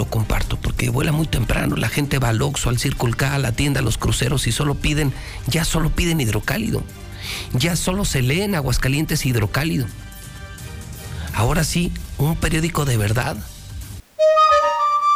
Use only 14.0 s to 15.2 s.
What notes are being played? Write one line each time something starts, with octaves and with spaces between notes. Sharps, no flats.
D#5
D#6
D5
A#5
D6
D6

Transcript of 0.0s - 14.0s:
comparto porque vuela muy temprano. La gente va al Oxxo, al Circle K, a la tienda, a los cruceros y solo piden, ya solo piden hidrocálido. Ya solo se leen Aguascalientes hidrocálido. Ahora sí, un periódico de verdad,